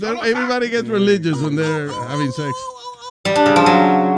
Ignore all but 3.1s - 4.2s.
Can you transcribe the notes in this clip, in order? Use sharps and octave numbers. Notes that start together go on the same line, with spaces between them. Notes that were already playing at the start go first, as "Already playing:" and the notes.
G3
D4
C#3
F3
F#3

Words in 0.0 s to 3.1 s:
everybody gets religious when they're having sex.